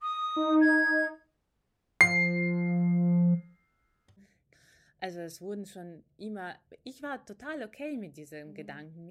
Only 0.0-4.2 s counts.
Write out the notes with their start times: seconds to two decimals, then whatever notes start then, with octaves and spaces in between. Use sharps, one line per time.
0.01 D#6
0.36 D#4
0.60 G#6
2.01 F3 C7